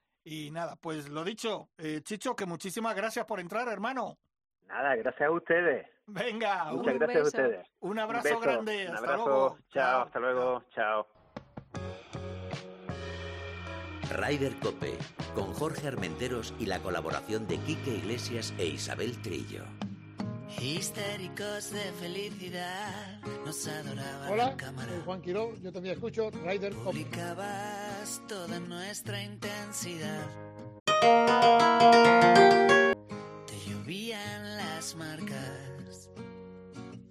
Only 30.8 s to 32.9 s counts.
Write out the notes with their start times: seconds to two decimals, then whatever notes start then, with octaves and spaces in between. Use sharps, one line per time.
30.87 D#5
31.02 A#3
31.27 B3
31.42 A#3
31.59 E4
31.80 A#3
31.92 A#4
32.04 F3
32.21 F3
32.35 G4
32.51 G4
32.69 C#5